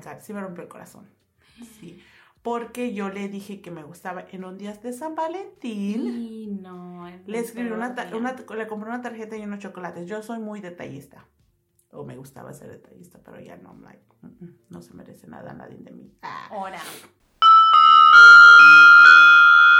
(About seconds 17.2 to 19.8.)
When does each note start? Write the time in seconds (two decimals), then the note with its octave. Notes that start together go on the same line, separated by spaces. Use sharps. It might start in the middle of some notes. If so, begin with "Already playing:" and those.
17.42 E6
17.73 D#6
18.13 F6
18.59 D#7
19.05 F#6